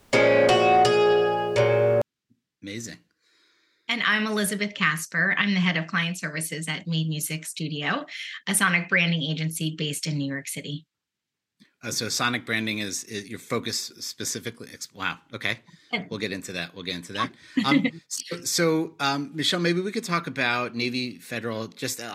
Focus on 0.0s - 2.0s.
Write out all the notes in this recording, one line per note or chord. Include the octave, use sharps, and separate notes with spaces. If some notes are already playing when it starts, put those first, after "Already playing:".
A#2 F3 G#3 C#4
F#4
G#4
A#2 F#3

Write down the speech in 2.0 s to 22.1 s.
Amazing. And I'm Elizabeth Kasper. I'm the head of client services at Made Music Studio, a sonic branding agency based in New York City. Uh, so sonic branding is, is, your focus specifically. Wow. Okay, we'll get into that. We'll get into that. Um, so, so um, Michelle, maybe we could talk about Navy Federal just at a